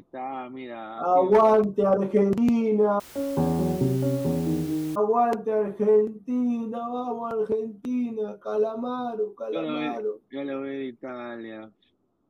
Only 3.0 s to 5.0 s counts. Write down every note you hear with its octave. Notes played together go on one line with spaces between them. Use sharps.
C#4
E2
F#3
C3
C#4
E2
D#3
D#3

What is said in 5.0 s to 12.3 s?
aguante Argentina, vamos Argentina, Calamaro, Yo le voy, Calamaro. yo le voy a Italia.